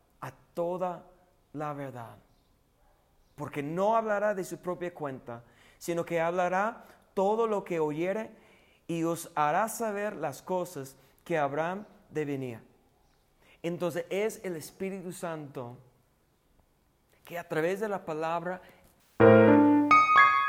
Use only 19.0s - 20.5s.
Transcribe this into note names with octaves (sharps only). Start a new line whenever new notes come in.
A2 A#4 C5
D4
D#6 C#7
C#6 G#6 C7